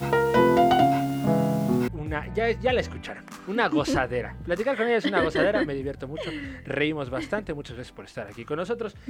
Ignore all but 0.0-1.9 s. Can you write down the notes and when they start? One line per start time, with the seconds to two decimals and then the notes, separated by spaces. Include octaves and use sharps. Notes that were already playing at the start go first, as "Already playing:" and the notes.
Already playing: C#2
0.13 A#4
0.34 C3 F3 A3 B4
0.57 F5
0.71 F#5
0.79 C#3 F5
1.24 E3 G#3
1.68 B2